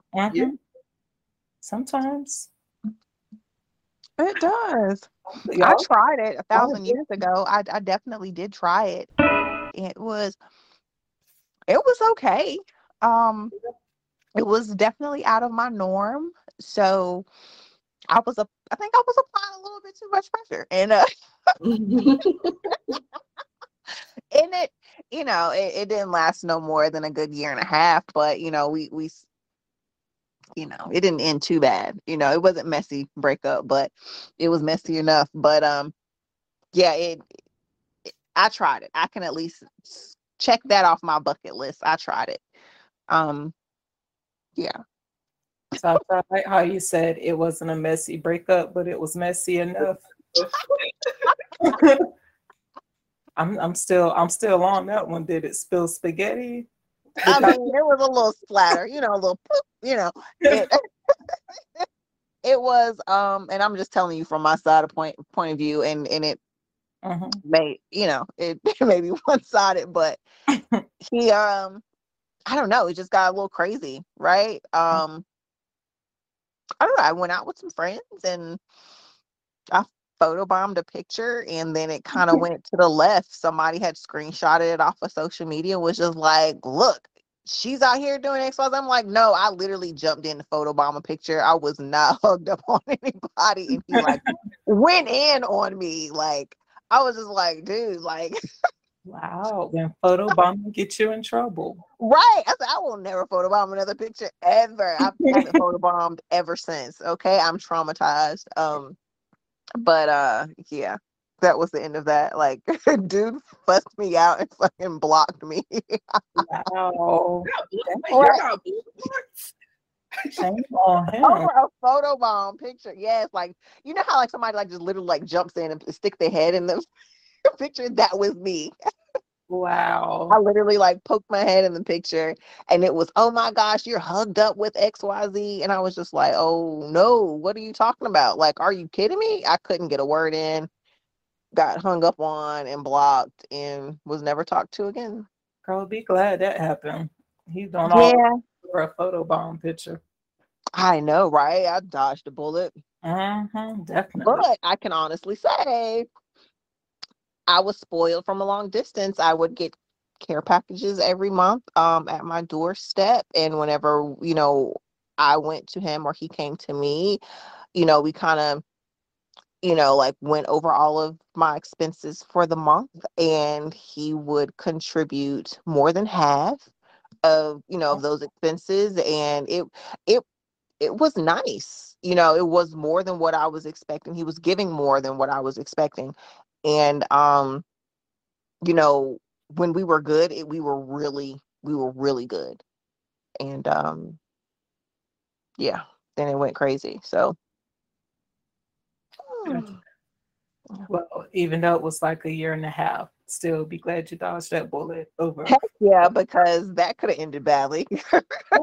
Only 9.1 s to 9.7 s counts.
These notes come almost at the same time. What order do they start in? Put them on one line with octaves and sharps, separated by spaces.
D4 E5 B4 G#4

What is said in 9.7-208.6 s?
It was it was okay. Um it was definitely out of my norm. So I was a I think I was applying a little bit too much pressure. And uh and it you know it, it didn't last no more than a good year and a half but you know we we you know it didn't end too bad you know it wasn't messy breakup but it was messy enough but um yeah it, it- i tried it i can at least check that off my bucket list i tried it um yeah So I like how you said it wasn't a messy breakup, but it was messy enough. I'm I'm still I'm still on that one. Did it spill spaghetti? I mean there was a little splatter you know a little poop, you know. It, it was um and i'm just telling you from my side of point point of view and and it Mhm. may you know it may be one-sided but he um i don't know it just got a little crazy right? Um i don't know i went out with some friends and i photobombed a picture and then it kind of went to the left somebody had screenshotted it off of social media was just like look she's out here doing x Y, i'm like no i literally jumped in to photobomb a picture i was not hugged up on anybody and he like went in on me like I was just like, dude, like, Wow. When photobombing get you in trouble. right. I said, I will never photobomb another picture ever. I haven't photobombed ever since. Okay. I'm traumatized. Um, but uh yeah, that was the end of that. Like, dude fussed me out and fucking blocked me. Wow. You're. Shame on him. Over a photobomb picture. Yes, like you know how like somebody like just literally like jumps in and stick their head in the picture? That was me. Wow. I literally like poked my head in the picture and it was, oh my gosh, you're hugged up with XYZ. And I was just like, oh no, what are you talking about? Like, are you kidding me? I couldn't get a word in, got hung up on and blocked and was never talked to again. Girl, be glad that happened. He's doing all Yeah, for a photobomb picture. I know, right? I dodged a bullet. Mm-hmm, definitely. But I can honestly say I was spoiled from a long distance. I would get care packages every month um at my doorstep and whenever you know I went to him or he came to me, you know, we kind of you know like went over all of my expenses for the month and he would contribute more than half of you know of those expenses and it it it was nice. You know it was more than what i was expecting. He was giving more than what i was expecting and um you know when we were good it, we were really we were really good and um yeah then it went crazy so. Well, even though it was like a year and a half, still be glad you dodged that bullet over heck yeah because that could have ended badly yeah,